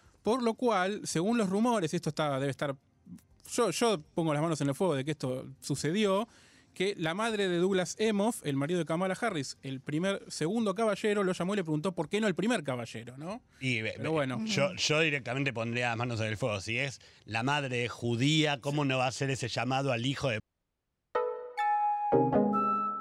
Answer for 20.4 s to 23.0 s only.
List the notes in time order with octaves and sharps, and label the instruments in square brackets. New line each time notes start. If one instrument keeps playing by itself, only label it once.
[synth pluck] A4 B4 D#5
[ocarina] G#5 [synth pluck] E6 A6 C#7
[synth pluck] C3 D#3 C#4
G#3 B3 C#4
[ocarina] E6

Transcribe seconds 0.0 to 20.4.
por lo cual, según los rumores, esto está, debe estar. Yo, yo pongo las manos en el fuego de que esto sucedió que la madre de Douglas Emhoff, el marido de Kamala Harris, el primer, segundo caballero, lo llamó y le preguntó por qué no el primer caballero, ¿no? Y, Pero bueno. Yo, yo directamente pondría las manos en el fuego. Si es la madre judía, ¿cómo no va a hacer ese llamado al hijo de